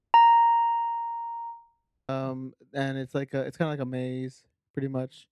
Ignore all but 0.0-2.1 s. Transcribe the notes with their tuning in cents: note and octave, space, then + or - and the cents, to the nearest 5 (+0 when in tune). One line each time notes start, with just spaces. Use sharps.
A#5 -5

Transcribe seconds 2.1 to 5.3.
Um, and it's like a, it's kind of like a maze, pretty much.